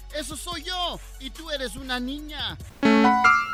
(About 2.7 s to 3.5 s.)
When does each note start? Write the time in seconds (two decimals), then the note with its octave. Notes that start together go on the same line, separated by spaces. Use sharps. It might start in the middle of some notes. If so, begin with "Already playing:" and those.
2.83 A3 C#4
3.04 F#5 B5
3.24 D6 E6 F6 C7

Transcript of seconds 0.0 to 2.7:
Eso soy yo, y tú eres una niña.